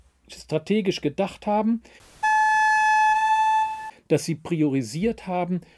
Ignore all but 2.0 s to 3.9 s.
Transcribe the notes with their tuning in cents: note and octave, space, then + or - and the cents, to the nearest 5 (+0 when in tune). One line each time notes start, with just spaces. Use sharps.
A5 -35
A5 -15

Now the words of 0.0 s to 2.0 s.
strategisch gedacht haben,